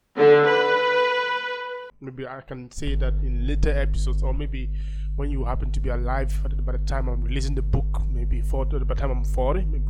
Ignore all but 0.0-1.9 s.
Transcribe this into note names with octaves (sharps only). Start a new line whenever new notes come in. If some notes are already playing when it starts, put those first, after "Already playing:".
D3
B4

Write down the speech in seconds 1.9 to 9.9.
Maybe I can say that in later episodes, or maybe when you happen to be alive by the time I'm releasing the book, maybe 40, by the time I'm 40, maybe